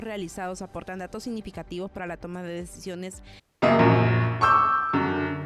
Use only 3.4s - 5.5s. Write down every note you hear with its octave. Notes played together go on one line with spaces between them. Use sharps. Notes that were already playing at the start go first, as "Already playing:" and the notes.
C#2 F#2 A#3 E5 D#6
A#1 F#2
C#6 D6 E6 G6
F#2 D3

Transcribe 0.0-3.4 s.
realizados aportan datos significativos para la toma de decisiones